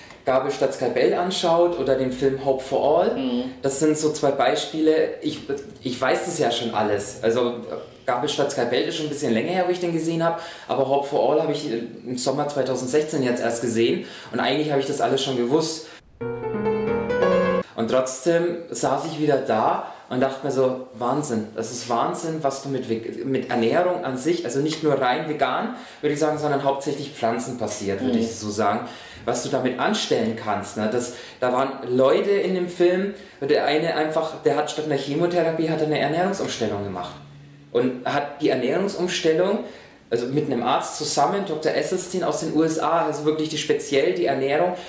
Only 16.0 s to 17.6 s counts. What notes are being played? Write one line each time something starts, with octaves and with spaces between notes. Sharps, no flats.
B2 A#4
A4
G#3
A4
E2 A#4
B4
F#3 C#5
C5
C5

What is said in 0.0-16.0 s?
Gabel statt Skalpell anschaut oder den Film Hope for All. Mhm. Das sind so zwei Beispiele. Ich, ich weiß das ja schon alles. Also Gabel statt Skalpell ist schon ein bisschen länger her, wo ich den gesehen habe. Aber Hope for All habe ich im Sommer 2016 jetzt erst gesehen. Und eigentlich habe ich das alles schon gewusst.